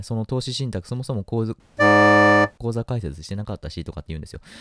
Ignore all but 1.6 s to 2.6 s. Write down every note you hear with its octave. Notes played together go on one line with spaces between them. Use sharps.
G#2 D5